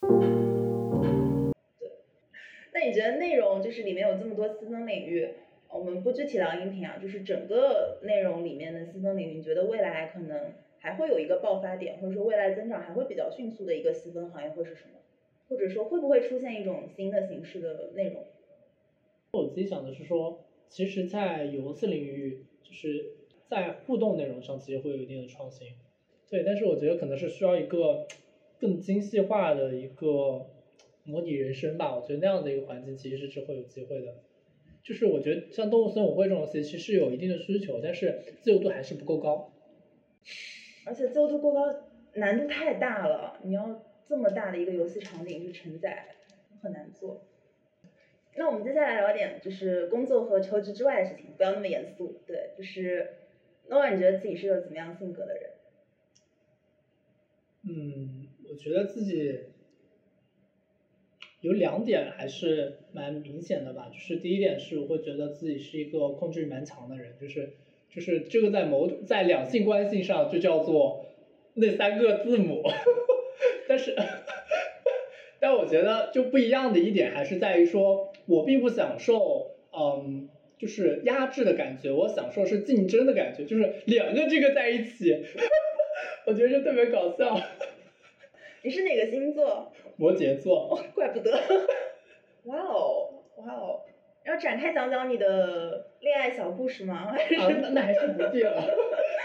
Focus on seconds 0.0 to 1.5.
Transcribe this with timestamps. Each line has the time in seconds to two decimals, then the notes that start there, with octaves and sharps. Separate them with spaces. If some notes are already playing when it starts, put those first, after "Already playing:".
0.03 G4
0.09 A#2 G3 A#3 F4
0.91 D#2 C#3 G3 A#3 C#4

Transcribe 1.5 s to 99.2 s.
对，那你觉得内容就是里面有这么多细分领域？我们不具体聊音频啊，就是整个内容里面的细分领域，你觉得未来可能还会有一个爆发点，或者说未来增长还会比较迅速的一个细分行业会是什么？或者说会不会出现一种新的形式的内容？我自己想的是说，其实，在游戏领域，就是在互动内容上，其实会有一定的创新。对，但是我觉得可能是需要一个更精细化的一个模拟人生吧。我觉得那样的一个环境，其实是会有机会的。就是我觉得像动物森友会这种游戏，其实有一定的需求，但是自由度还是不够高。而且自由度过高，难度太大了。你要这么大的一个游戏场景去承载，很难做。那我们接下来聊点就是工作和求职之外的事情，不要那么严肃。对，就是 Noah，你觉得自己是个怎么样性格的人？嗯，我觉得自己。有两点还是蛮明显的吧，就是第一点是我会觉得自己是一个控制欲蛮强的人，就是就是这个在某在两性关系上就叫做那三个字母，但是但我觉得就不一样的一点还是在于说我并不享受嗯就是压制的感觉，我享受是竞争的感觉，就是两个这个在一起，我觉得这特别搞笑。你是哪个星座？摩羯座。哦，怪不得。哇哦，哇哦！要展开讲讲你的恋爱小故事吗？啊，那那还是不必了。